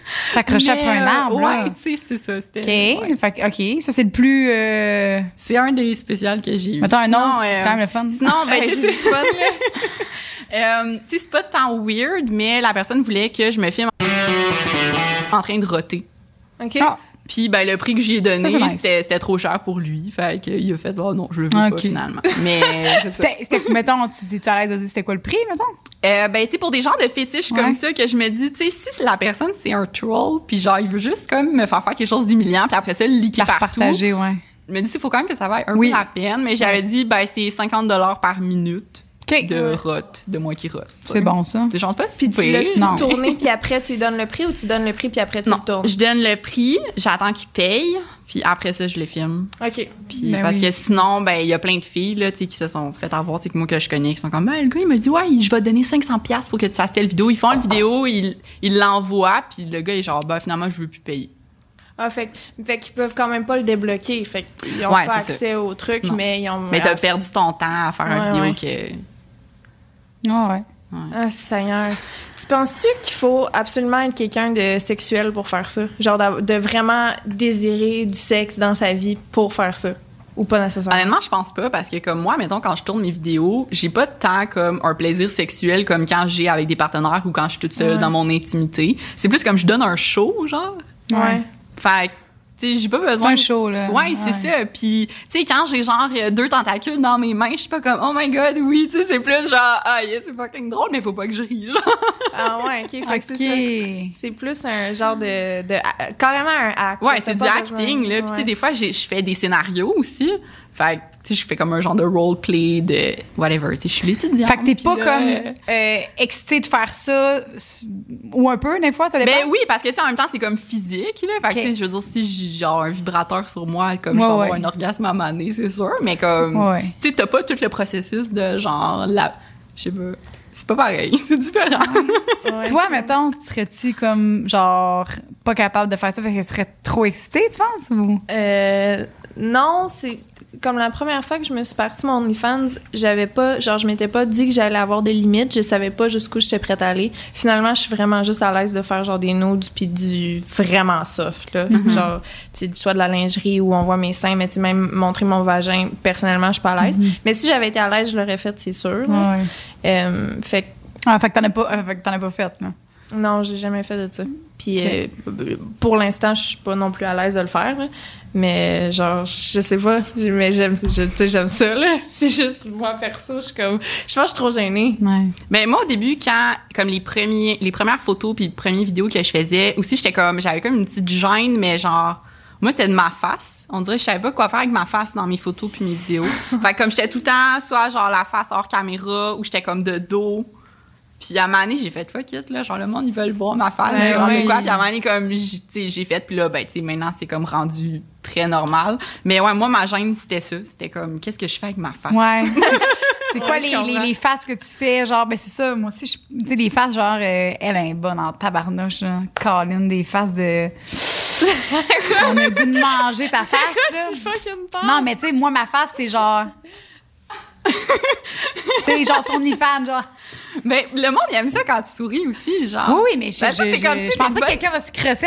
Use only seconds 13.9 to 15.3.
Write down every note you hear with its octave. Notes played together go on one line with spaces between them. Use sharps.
F#3
G3
F#3
E3
E3
D3
D3
E3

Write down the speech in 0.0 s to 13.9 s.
S'accrocher après un euh, arbre, là. Ouais, tu sais, c'est ça. C'était, OK. ouais. Fait que, OK. Ça, c'est le plus. Euh... C'est un des spéciales que j'ai eu. Mettons un autre, euh, c'est quand même le fun. Sinon, ben, euh, tu sais, c'est pas tant weird, mais la personne voulait que je me filme